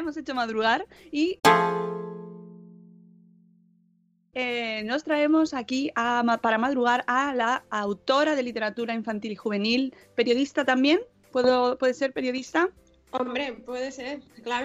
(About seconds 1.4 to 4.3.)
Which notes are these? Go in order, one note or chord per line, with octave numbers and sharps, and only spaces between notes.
F3 A3 G#4